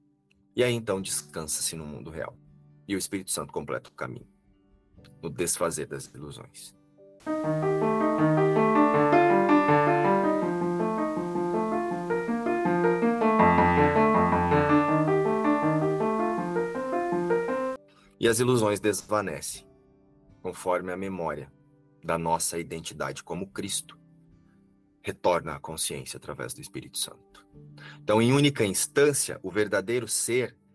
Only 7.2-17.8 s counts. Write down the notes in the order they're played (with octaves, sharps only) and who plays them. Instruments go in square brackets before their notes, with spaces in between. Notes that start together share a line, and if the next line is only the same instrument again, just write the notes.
[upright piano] D#4
D#3
G4
A3
D#4
D#3
G4
A3
D4
D3
F4
G3
D4
D3
F4
G3
D#4
F3
F3
A3
D#4
F3
F3
A3
F4
F3
A#4
A#3
F4
F3
A#4
A#3
A3
F2
F2
D3
A3
F2
F2
D3
D4
D#3
G4
A3
D4
D#3
G4
A3
F4
F3
A#4
C4
F4
F3
A#4
C4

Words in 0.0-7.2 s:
E aí então descansa-se no mundo real, e o Espírito Santo completa o caminho, no desfazer das ilusões.